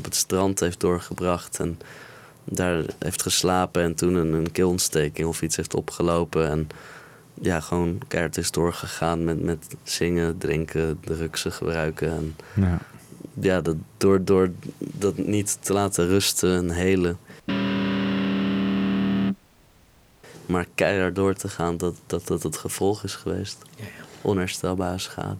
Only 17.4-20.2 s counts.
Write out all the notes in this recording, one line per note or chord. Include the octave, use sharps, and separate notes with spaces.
G3 C#4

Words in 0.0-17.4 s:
op het strand heeft doorgebracht. En daar heeft geslapen en toen een, een keelontsteking of iets heeft opgelopen. En ja, gewoon keihard is doorgegaan met, met zingen, drinken, drugsen gebruiken. En Ja. ja, dat, door, door dat niet te laten rusten en helen,